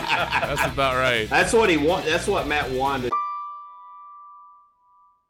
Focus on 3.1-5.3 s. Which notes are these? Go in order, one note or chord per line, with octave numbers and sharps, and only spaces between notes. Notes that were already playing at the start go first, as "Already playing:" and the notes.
B5 D6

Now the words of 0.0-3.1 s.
that's about right. That's what he want. That's what Matt wanted